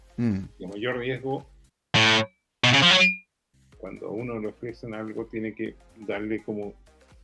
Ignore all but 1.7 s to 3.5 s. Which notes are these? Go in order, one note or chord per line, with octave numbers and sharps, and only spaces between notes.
A2
B2
C#3
F3
F#3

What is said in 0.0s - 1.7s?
Mm. Y el mayor riesgo,